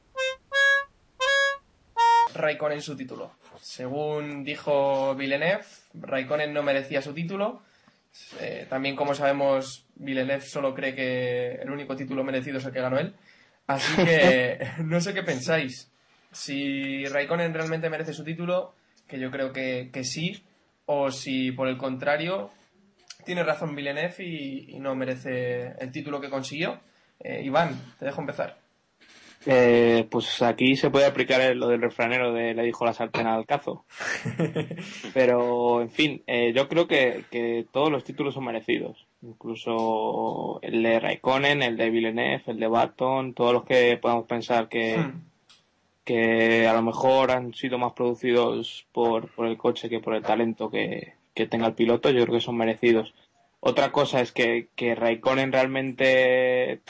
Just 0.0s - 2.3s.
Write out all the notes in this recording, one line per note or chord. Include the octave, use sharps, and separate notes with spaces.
C5
C#5
C5
C#5
A#4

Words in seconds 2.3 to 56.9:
Raikkonen su título? Según dijo Villeneuve, Raikkonen no merecía su título. Eh, también, como sabemos, Villeneuve solo cree que el único título merecido es el que ganó él. Así que no sé qué pensáis. Si Raikkonen realmente merece su título, que yo creo que, que sí, o si por el contrario tiene razón Villeneuve y, y no merece el título que consiguió. Eh, Iván, te dejo empezar. Eh, pues aquí se puede aplicar lo del refranero de le dijo la sartén al cazo. Pero, en fin, eh, yo creo que, que todos los títulos son merecidos. Incluso el de Raikkonen, el de Villeneuve, el de Barton, todos los que podamos pensar que, Hmm. que a lo mejor han sido más producidos por, por el coche que por el talento que, que tenga el piloto, yo creo que son merecidos. Otra cosa es que, que Raikkonen realmente